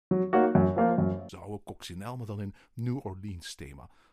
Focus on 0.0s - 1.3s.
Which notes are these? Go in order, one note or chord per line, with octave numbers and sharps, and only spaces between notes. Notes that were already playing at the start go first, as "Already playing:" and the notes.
F#3
A#3 D#4 F#4 C#5
F#2
F3 A#3 F4 C5
F#2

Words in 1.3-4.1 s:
de oude coccinelle, maar dan in New Orleans thema.